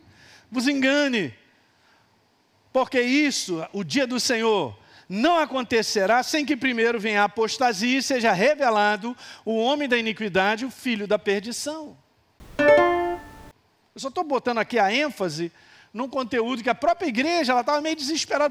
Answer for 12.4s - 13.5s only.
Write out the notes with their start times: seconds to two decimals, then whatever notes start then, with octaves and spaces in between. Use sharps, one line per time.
12.59 D4
12.68 A4
12.77 F4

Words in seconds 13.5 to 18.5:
Eu só estou botando aqui a ênfase num conteúdo que a própria igreja estava meio desesperada.